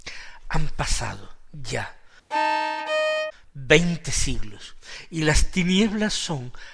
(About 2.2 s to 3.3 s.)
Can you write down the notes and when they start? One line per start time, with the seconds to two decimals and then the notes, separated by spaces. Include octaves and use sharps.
2.31 D#4 A5
2.87 D#5